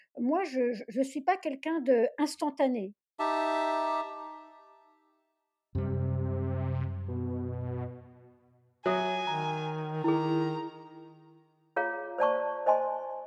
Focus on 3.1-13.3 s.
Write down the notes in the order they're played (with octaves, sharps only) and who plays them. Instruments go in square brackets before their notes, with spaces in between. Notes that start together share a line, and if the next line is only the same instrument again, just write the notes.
[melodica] D#4 G4 E5 A5
[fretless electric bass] F#2 G3 [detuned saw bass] C3
[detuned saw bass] B2
[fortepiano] F#3 [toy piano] E5 D#6 [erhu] G#5
[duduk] D#3 [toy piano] A#5
[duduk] D#3 [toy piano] E4 G#4 [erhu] A#5
[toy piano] F4 G#4 C#5 F5 A#5
C5 D5 A5 C#6
C5 D#5 G#5 A5 C6